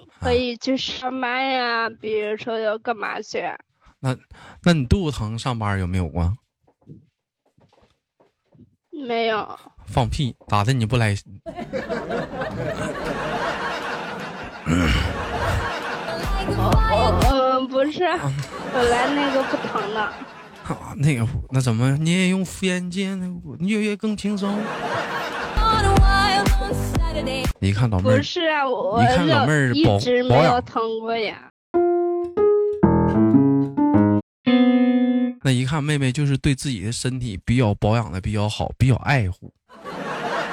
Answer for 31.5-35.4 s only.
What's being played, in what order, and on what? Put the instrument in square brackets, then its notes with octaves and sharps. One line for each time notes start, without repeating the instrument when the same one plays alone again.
[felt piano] F4
G#4
E1
A2
C#3
D4
G#2
[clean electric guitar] B3 C4